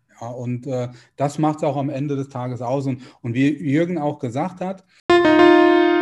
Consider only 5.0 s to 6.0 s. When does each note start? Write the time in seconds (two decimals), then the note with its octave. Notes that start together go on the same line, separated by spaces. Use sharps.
5.10 F4
5.25 D#4
5.39 F4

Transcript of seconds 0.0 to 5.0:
Ja, und äh, das macht es auch am Ende des Tages aus. Und, und wie Jürgen auch gesagt hat,